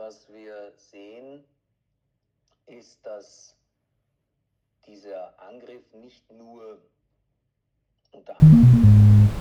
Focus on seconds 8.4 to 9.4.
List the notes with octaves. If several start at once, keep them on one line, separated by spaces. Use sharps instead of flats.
D#3
A#3
B2
A#3
G#2